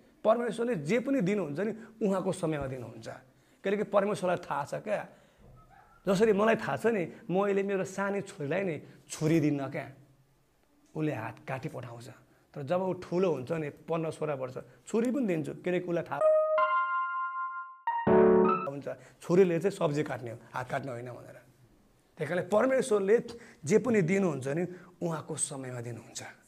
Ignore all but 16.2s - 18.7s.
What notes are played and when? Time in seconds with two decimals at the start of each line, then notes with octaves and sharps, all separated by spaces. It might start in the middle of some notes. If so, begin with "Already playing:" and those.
16.21 D#5
16.58 C6 F6
17.87 A#5
18.07 F#3 A3 D4
18.45 D#6 E6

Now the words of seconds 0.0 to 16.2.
परमेश्वरले जे पनि दिनुहुन्छ नि उहाँको समयमा दिनुहुन्छ। किनकि परमेश्वरलाई थाहा छ क्या। जसरी मलाई थाहा छ नि म अहिले मेरो सानो छोरीलाई नि छुरी दिन्न क्या। उसले हात काटी पठाउँछ। तर जब ऊ ठुलो हुन्छ नि पन्ध्र सोह्र वर्ष छुरी पनि दिन्छु। किनकि उसलाई थाहा